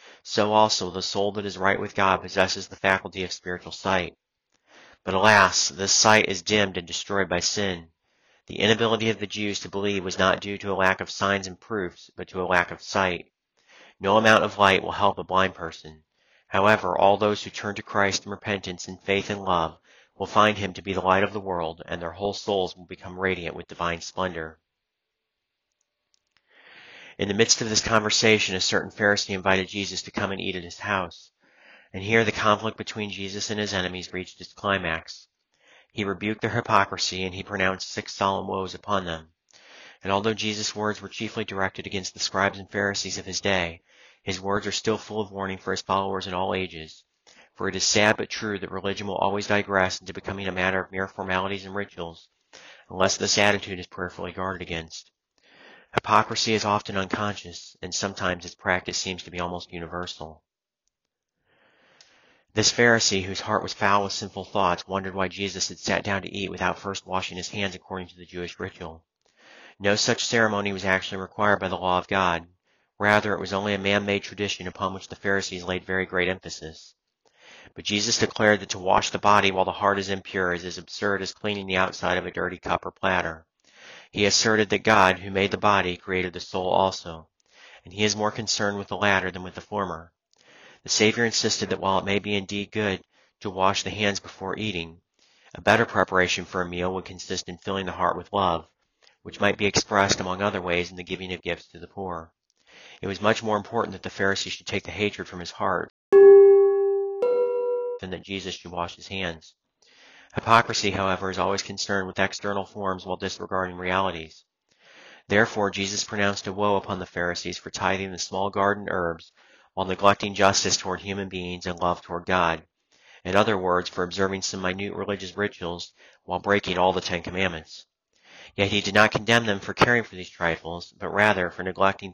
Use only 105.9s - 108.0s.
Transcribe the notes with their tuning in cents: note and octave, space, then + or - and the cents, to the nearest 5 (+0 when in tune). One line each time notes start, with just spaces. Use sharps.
G4 +15
B4 -25